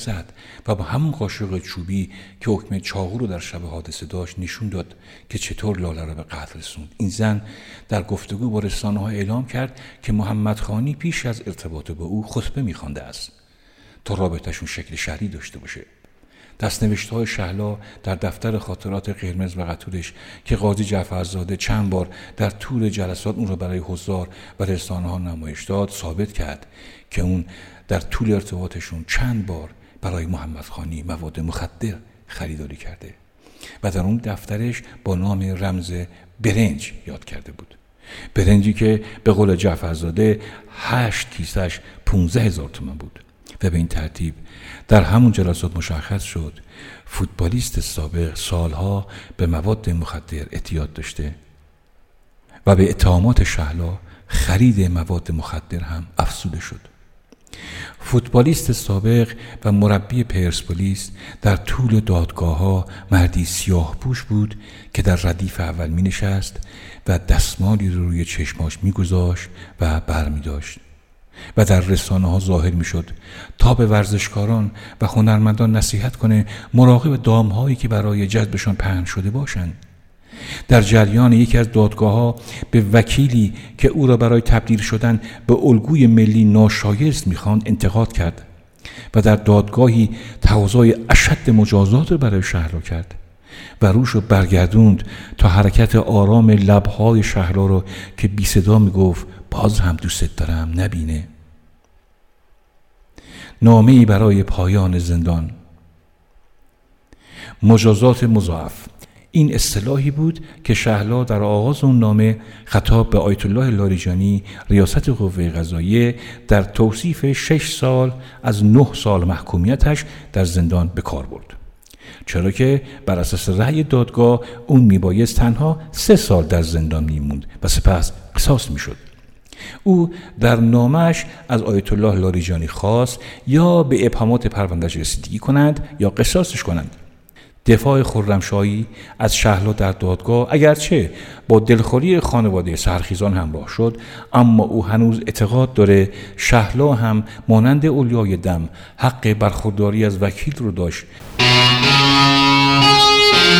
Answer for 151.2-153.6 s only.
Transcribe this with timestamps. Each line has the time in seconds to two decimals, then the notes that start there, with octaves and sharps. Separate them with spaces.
151.40 B2
151.83 C#3
152.82 G#4
153.34 F3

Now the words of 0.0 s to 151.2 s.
زد و با همون قاشق چوبی که حکم چاقو رو در شب حادثه داشت نشون داد که چطور لاله را به قتل رسوند. این زن در گفتگو با رسانه ها اعلام کرد که محمد خانی پیش از ارتباط با او خطبه میخوانده است تا رابطهشون شکل شهری داشته باشه. دستنوشت های شهلا در دفتر خاطرات قرمز و قطورش که قاضی جعفرزاده چند بار در طول جلسات اون را برای حضار و رسانه ها نمایش داد ثابت کرد که اون در طول ارتباطشون چند بار برای محمد خانی مواد مخدر خریداری کرده و در اون دفترش با نام رمز برنج یاد کرده بود. برنجی که به قول جعفرزاده هشت کیسش پونزه هزار تومن بود. و به این ترتیب در همون جلسات مشخص شد فوتبالیست سابق سالها به مواد مخدر اعتیاد داشته و به اتهامات شهلا خرید مواد مخدر هم افسوده شد. فوتبالیست سابق و مربی پرسپولیس در طول دادگاه ها مردی سیاه پوش بود که در ردیف اول می نشست و دستمالی رو روی چشماش می گذاشت و بر می داشت و در رسانه ها ظاهر می شد تا به ورزشکاران و هنرمندان نصیحت کنه مراقب دام هایی که برای جذبشان پهن شده باشند. در جریان یکی از دادگاه ها به وکیلی که او را برای تبدیل شدن به الگوی ملی ناشایست می‌خواند انتقاد کرد و در دادگاهی تقاضای اشد مجازات را برای شهلا کرد و روش رو برگردوند تا حرکت آرام لبهای شهلا را که بی صدا می گفت باز هم دوست دارم نبینه. نامه برای پایان زندان. مجازات مضاعف. این اصطلاحی بود که شهلا در آغاز اون نامه خطاب به آیت الله لاریجانی ریاست قوه قضاییه در توصیف شش سال از نه سال محکومیتش در زندان به کار برد. چرا که بر اساس رأی دادگاه اون میبایست تنها سه سال در زندان میموند و سپس قصاص می‌شد. او در نامش از آیت الله لاریجانی خواست یا به ابهامات پروندهش رسیدگی کنند یا قصاصش کنند. دفاع خرمشاهی از شهلا در دادگاه اگرچه با دلخوری خانواده سرخیزان همراه شد اما او هنوز اعتقاد داره شهلا هم مانند اولیای دم حق برخورداری از وکیل رو داشت